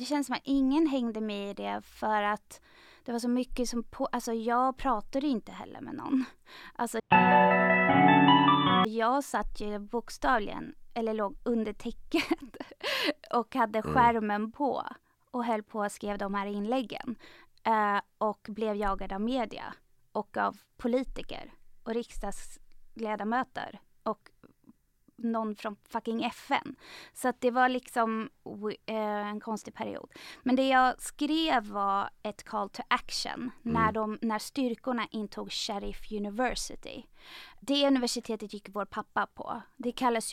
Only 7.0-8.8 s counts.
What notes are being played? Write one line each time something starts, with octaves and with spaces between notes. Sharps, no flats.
F#3 B3 A5
D5
E5
E5
D3 F#3 C#4 F#5
A5
B5
D6
F#3 B3 C#6